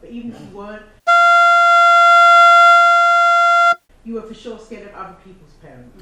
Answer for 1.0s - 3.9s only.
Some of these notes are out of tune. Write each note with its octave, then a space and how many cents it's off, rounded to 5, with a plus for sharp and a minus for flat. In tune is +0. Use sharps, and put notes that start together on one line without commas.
F5 -25